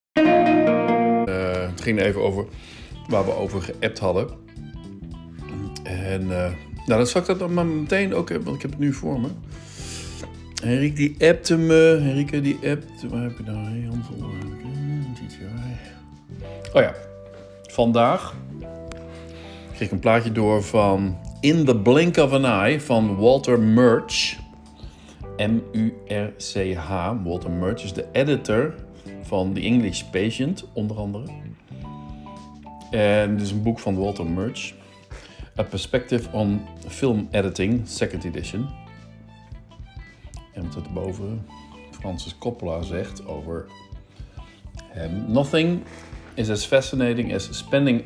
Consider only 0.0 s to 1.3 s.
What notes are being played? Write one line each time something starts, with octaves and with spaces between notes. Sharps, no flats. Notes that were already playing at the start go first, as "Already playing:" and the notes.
D#4
A#2 F3 F4
D#4
A#3
A#3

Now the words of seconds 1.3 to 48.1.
eh, het ging even over waar we over geappt hadden. En eh, nou, dan zal ik dat dan maar meteen ook want ik heb het nu voor me. Henrike die appte me. Henrike die appte. Waar heb ik nou? Hey, Hansel. GTI. Oh ja. Vandaag kreeg ik een plaatje door van In the Blink of an Eye van Walter Murch. M-U-R-C-H. Walter Murch is de editor van The English Patient, onder andere. En dit is een boek van Walter Murch. A Perspective on Film Editing, second edition. En wat er boven Francis Coppola zegt over hem. Nothing is as fascinating as spending